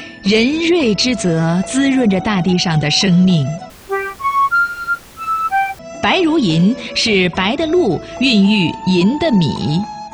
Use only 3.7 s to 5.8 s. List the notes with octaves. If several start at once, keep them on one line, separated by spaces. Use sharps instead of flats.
G4
C#6
F6
E6
G5